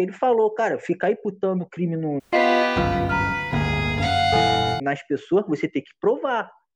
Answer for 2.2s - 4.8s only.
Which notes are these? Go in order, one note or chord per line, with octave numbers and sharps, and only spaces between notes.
B3 F4 G4 D#5 F5 C7
G1 C2 F#2 A2 F4 B4 F5
B4 A#5 F6
D1 G1 D2 A#3 G#4
F#2 F5 F#5
D#1 E3 A4 G#5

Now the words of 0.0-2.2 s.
ele falou, cara, ficar imputando crime no,